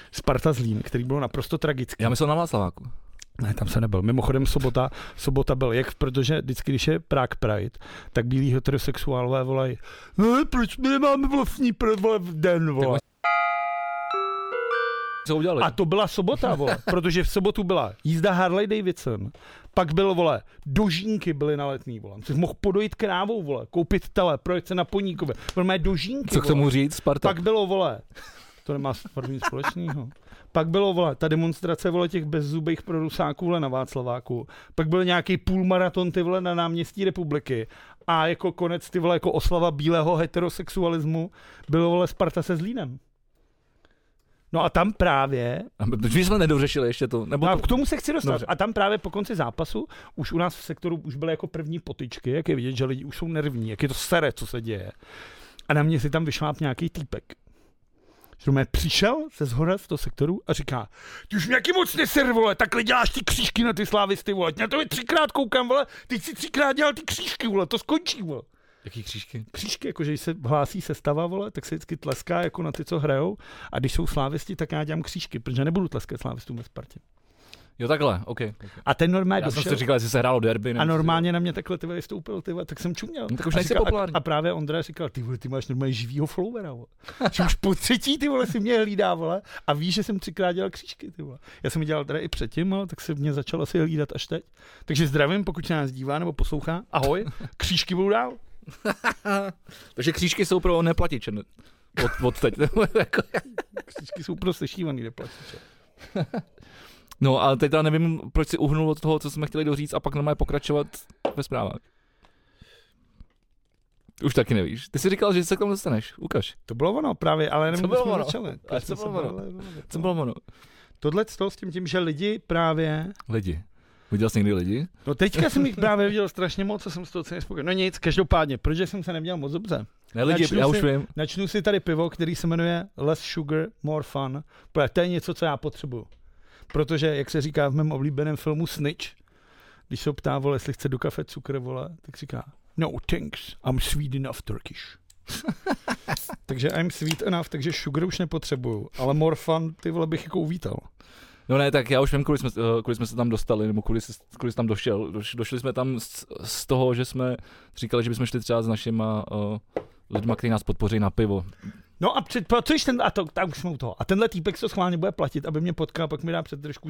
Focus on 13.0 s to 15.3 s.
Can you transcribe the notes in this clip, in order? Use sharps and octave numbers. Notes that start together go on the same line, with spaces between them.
F5 G#5 D#6 F6 B6 D7
G4 E6
A#4 B4
D6 F#6 G6